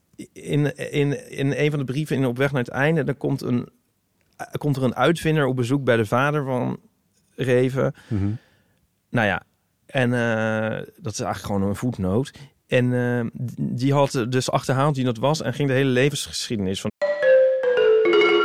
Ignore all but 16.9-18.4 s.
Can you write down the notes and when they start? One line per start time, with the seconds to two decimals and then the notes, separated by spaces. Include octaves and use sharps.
17.02 D5
17.23 C5
17.63 B4
17.77 A4
18.05 F4
18.13 G#4
18.21 F4
18.29 G#4